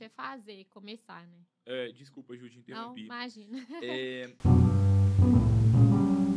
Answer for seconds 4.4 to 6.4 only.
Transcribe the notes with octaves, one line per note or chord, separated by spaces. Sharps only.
F2 B2 F#3 D4
G2
F#2 B3
C2 A2 A3
A#2 C#3 G#3
F#3 G3 C#4